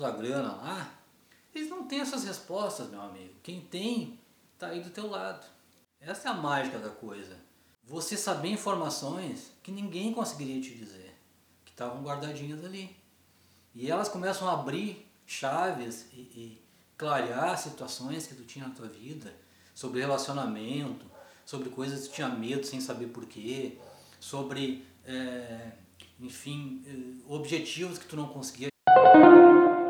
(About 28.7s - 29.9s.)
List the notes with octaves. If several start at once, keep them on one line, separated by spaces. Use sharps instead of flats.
F#5
C5
F#5
D#4
F4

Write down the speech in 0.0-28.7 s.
a grana lá, eles não têm essas respostas, meu amigo. Quem tem, está aí do teu lado. Essa é a mágica da coisa. Você saber informações que ninguém conseguiria te dizer, que estavam guardadinhas ali. E elas começam a abrir chaves e, e clarear situações que tu tinha na tua vida, sobre relacionamento, sobre coisas que tu tinha medo sem saber porquê, sobre é, enfim, eh, objetivos que tu não conseguia